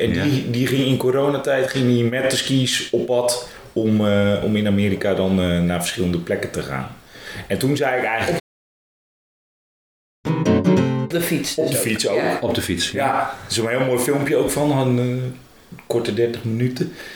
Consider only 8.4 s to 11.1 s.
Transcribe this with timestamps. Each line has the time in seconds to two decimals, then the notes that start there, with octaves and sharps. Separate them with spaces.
10.25 C3 D#3 E3
10.45 F#2 B2 F#3 A3 C4 D#4
10.64 D3 D#3 F#3 G3 D4 D#4
10.77 C3 A3 C4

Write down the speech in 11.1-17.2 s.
Op de fiets. Op de fiets ook. Ja. Op de fiets. Ja, er is een heel mooi filmpje ook van, een eh, korte 30 minuten.